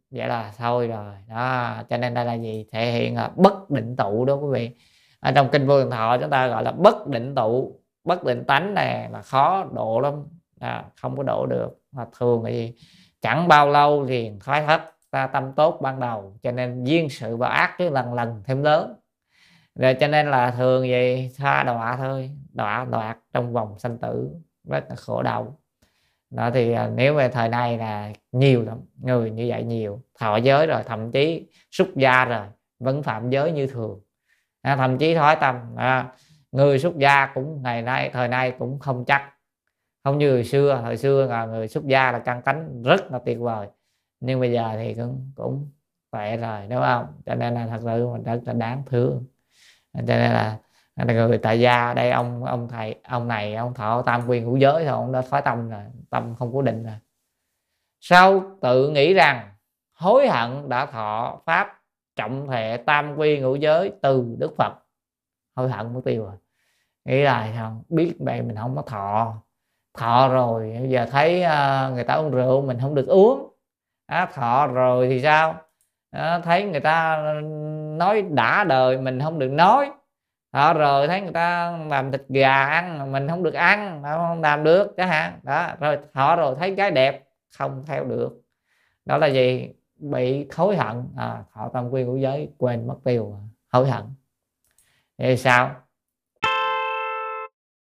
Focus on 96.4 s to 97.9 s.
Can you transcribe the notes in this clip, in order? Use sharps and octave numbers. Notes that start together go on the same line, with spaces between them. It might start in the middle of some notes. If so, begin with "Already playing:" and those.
A4 C5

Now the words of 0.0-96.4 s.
Vậy là thôi rồi. Đó cho nên đây là gì? Thể hiện là bất định tụ đó quý vị. Ở trong kinh vô thường thọ chúng ta gọi là bất định tụ bất định tánh này là khó độ lắm. À, không có độ được. Mà thường là gì chẳng bao lâu liền thoái thất ta tâm tốt ban đầu. Cho nên duyên sự và ác cứ lần lần thêm lớn. Rồi cho nên là thường vậy tha đọa thôi. Đọa đoạt trong vòng sanh tử. Rất là khổ đau đó thì à, nếu về thời nay là nhiều lắm người như vậy nhiều thọ giới rồi thậm chí xuất gia rồi vẫn phạm giới như thường. À, thậm chí thói tâm à, người xuất gia cũng ngày nay thời nay cũng không chắc. Không như hồi xưa hồi xưa là người xuất gia là căn tánh rất là tuyệt vời nhưng bây giờ thì cũng cũng vậy rồi đúng không? Cho nên là thật sự mình rất là đáng thương. Cho nên là người tại gia đây ông ông thầy ông này ông thọ tam quyền hữu giới thôi ông đã thoái tâm rồi tâm không cố định rồi. Sau tự nghĩ rằng hối hận đã thọ pháp trọng thể tam quy ngũ giới từ đức phật. Hối hận mất tiêu rồi. Nghĩ là không biết vậy mình không có thọ. Thọ rồi bây giờ thấy ờ, người ta uống rượu mình không được uống. À, thọ rồi thì sao? À, thấy người ta nói đã đời mình không được nói đó, rồi thấy người ta làm thịt gà ăn mình không được ăn không làm được chẳng hạn. Đó rồi họ rồi thấy cái đẹp không theo được. Đó là gì? Bị hối hận. À, họ tâm quy của giới quên mất tiêu hối hận. Thì sao?